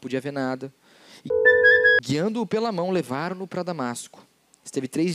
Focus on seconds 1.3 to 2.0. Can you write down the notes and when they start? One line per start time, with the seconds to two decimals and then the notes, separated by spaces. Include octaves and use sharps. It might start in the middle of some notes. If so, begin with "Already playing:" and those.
Already playing: A4 B4
1.45 B4 A6
1.64 G#6
1.71 A6
1.84 G#6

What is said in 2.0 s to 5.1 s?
guiando-o pela mão, levaram-no para Damasco. Esteve três